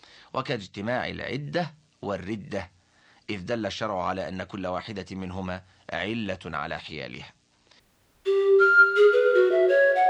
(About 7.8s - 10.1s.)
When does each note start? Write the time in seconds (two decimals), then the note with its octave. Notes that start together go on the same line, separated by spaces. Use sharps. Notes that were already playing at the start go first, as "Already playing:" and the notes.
8.26 G4
8.60 F6
8.96 G#4
9.13 B4
9.34 F#4
9.52 E5
9.68 C#5
9.96 F#5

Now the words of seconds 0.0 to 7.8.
وكاجتماع العدة والردة إذ دل الشرع على أن كل واحدة منهما علة على حيالها.